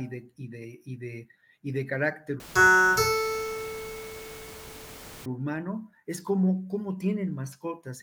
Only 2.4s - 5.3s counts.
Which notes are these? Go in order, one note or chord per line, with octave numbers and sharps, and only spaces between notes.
F#3
A4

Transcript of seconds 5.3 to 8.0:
humano es como, cómo tienen mascotas